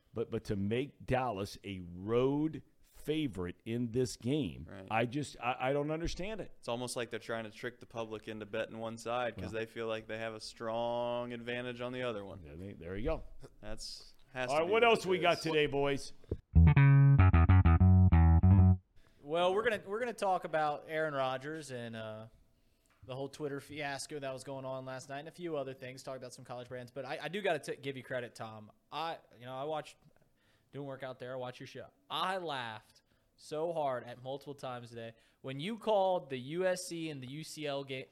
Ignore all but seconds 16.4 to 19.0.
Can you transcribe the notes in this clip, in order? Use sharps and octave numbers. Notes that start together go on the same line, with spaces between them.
E2
D3
C#3
F#2
E2
F#2
E2
F#2
E2
F#2
G2
F#2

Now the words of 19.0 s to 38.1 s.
Well, we're gonna we're gonna talk about Aaron Rodgers and uh, the whole Twitter fiasco that was going on last night, and a few other things. Talk about some college brands, but I, I do got to give you credit, Thom. I you know I watched doing work out there. I watch your show. I laughed so hard at multiple times today when you called the USC and the UCL game,